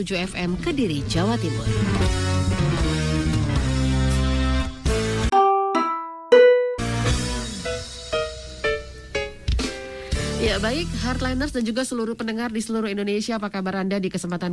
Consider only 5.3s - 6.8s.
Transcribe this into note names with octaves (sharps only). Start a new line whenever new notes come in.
G4
E4
B4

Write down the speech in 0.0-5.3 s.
FM Kediri Jawa Timur.